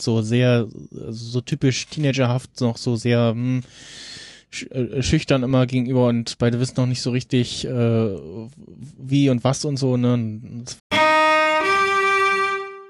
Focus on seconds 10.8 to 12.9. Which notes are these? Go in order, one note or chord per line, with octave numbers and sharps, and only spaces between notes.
D#4
G4